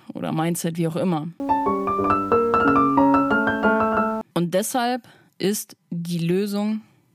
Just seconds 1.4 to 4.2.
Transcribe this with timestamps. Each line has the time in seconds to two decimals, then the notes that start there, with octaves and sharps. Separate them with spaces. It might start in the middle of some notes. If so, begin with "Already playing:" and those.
Already playing: C#4
1.49 A5
1.66 G3 C#6
1.87 D6
1.98 G2
2.04 D6
2.10 E6
2.31 A#3 E6
2.54 E6
2.60 F6
2.65 C#3 E6
2.76 D6
2.97 C#4 A#5
3.14 E6
3.31 A3 F6
3.47 G6
3.63 A3 F6
3.80 E6
3.92 F6
3.97 A3 E6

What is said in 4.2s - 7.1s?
Und deshalb ist die Lösung